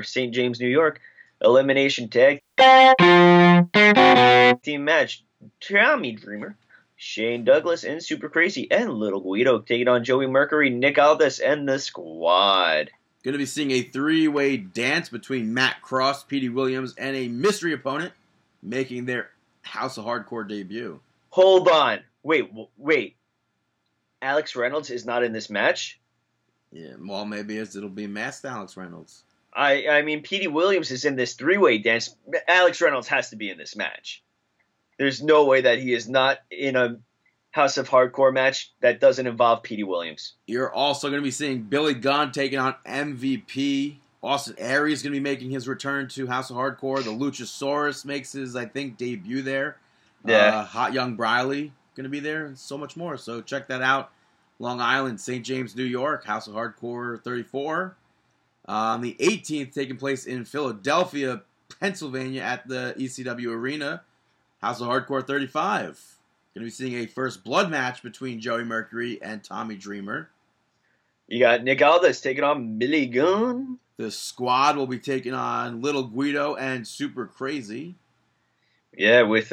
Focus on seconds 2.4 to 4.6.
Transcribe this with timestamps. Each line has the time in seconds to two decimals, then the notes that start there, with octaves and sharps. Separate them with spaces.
2.59 C5 G5
3.00 F3 F4
3.75 G#3
3.96 C4 F#4
4.16 B2 B3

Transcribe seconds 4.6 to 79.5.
team match. Tommy Dreamer, Shane Douglas, and Super Crazy, and Little Guido taking on Joey Mercury, Nick Aldis, and the squad. Going to be seeing a three way dance between Matt Cross, Petey Williams, and a mystery opponent making their House of Hardcore debut. Hold on. Wait, wait. Alex Reynolds is not in this match? Yeah, well, maybe it's, it'll be masked Alex Reynolds. I I mean, Petey Williams is in this three way dance. Alex Reynolds has to be in this match. There's no way that he is not in a House of Hardcore match that doesn't involve Petey Williams. You're also going to be seeing Billy Gunn taking on MVP. Austin Aries is going to be making his return to House of Hardcore. The Luchasaurus makes his, I think, debut there. Yeah. Uh, Hot Young Briley going to be there, and so much more. So check that out. Long Island, St. James, New York, House of Hardcore 34. Uh, on the 18th, taking place in Philadelphia, Pennsylvania, at the ECW Arena, House of Hardcore 35. Going to be seeing a first blood match between Joey Mercury and Tommy Dreamer. You got Nick Aldis taking on Billy Gunn. The squad will be taking on Little Guido and Super Crazy. Yeah, with